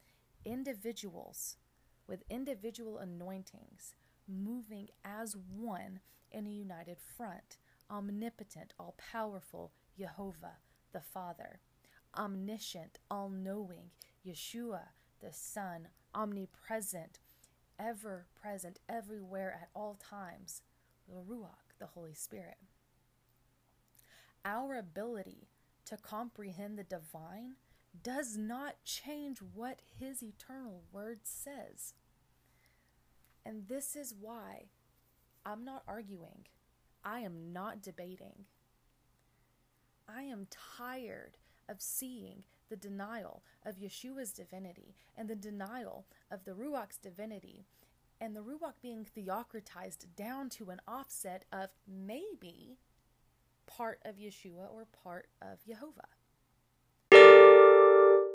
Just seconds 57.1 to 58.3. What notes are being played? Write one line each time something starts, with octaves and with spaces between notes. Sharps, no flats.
G4 A4 A#4 D5 D6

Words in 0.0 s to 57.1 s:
Individuals with individual anointings moving as one in a united front. Omnipotent, all powerful Jehovah, the Father. Omniscient, all knowing Yeshua, the Son. Omnipresent, ever present, everywhere at all times, the Ruach, the Holy Spirit. Our ability to comprehend the divine does not change what His eternal word says. And this is why I'm not arguing, I am not debating. I am tired of seeing the denial of Yeshua's divinity and the denial of the Ruach's divinity and the Ruach being theocratized down to an offset of maybe part of Yeshua or part of Jehovah.